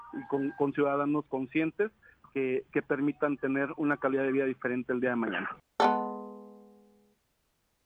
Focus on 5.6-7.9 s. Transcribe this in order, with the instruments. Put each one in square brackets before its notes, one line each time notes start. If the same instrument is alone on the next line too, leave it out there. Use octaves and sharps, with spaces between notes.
[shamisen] G#3 B3 A4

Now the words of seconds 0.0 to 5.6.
y con, con ciudadanos conscientes que, permitan tener una calidad de vida diferente el día de mañana.